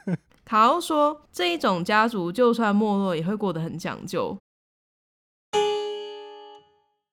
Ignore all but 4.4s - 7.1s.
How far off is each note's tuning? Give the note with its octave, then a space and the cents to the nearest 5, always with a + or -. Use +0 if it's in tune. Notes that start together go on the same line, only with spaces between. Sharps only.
D4 +0 G#4 +0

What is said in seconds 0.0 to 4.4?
卡欧说，这一种家族就算没落也会过得很讲究。